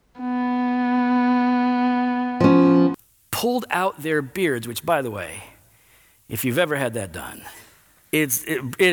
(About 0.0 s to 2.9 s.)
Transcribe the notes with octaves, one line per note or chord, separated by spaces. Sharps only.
B3
F3 C#4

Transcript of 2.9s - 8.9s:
pulled out their beards, which, by the way, if you've ever had that done, it's, it, it